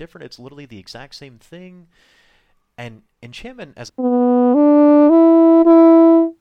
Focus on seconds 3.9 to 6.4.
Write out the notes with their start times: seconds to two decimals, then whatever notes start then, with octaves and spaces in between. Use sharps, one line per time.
4.00 B3
4.55 D4
5.10 E4
5.66 E4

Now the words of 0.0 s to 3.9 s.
different. It's literally the exact same thing. And Enchantment as